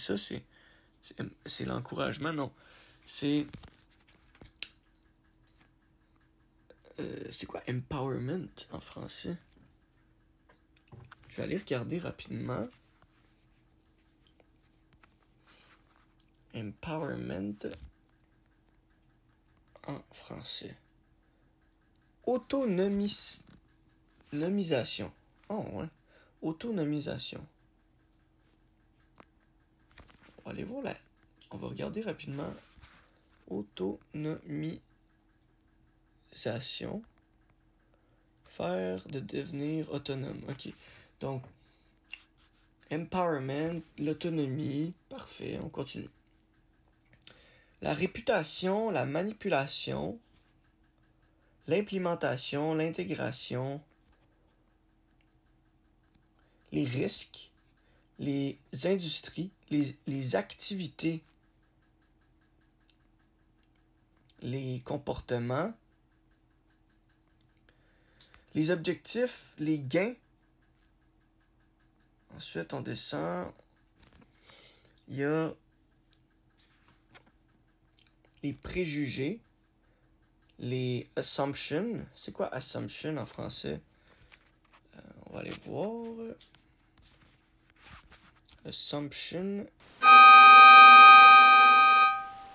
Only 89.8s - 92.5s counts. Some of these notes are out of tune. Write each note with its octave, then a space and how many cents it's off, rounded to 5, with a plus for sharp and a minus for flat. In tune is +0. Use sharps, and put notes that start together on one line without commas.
G5 +0 D#6 +0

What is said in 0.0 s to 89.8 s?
ça, c'est l'encouragement, non. C'est euh, c'est quoi empowerment en français? Je vais aller regarder rapidement. Empowerment en français. Autonomisation. Oh. Autonomisation. On va voir là. On va regarder rapidement. Autonomisation. Faire de devenir autonome. Ok. Donc, empowerment, l'autonomie. Parfait, on continue. La réputation, la manipulation, l'implémentation, l'intégration, les risques, les industries, les, les, activités, les comportements, les objectifs, les gains. Ensuite, on descend. Il y a les préjugés, les assumptions. C'est quoi assumption en français? Euh, on va aller voir. Assumption